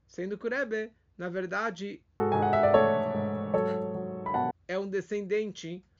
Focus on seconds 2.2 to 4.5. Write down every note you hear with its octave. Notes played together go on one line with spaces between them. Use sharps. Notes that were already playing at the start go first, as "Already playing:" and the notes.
Already playing: G#2 F#4 G#4 A4
G#2 G#5
F#5
E5
D5
A3 A4 C#5
G#2
F#3 A4 C#5
F#3
B5
B2 F#5 A5